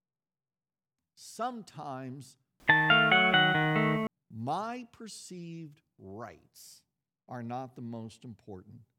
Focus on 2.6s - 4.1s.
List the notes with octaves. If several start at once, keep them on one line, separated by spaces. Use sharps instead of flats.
D#3 A5
A3 F5
F#3 F#5
D#3 F#5
D#3
A3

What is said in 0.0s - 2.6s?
sometimes